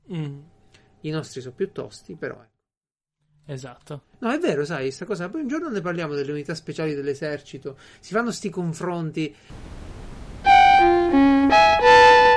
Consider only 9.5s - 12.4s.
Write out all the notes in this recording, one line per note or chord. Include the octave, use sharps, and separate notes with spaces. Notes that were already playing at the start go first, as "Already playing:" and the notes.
F#5 G5
F4
C#4
E5 G#5
B4 A5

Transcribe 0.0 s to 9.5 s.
Mm. i nostri sono più tosti però è Esatto. No, è vero, sai, questa cosa. Poi un giorno ne parliamo delle unità speciali dell'esercito. Si fanno sti confronti.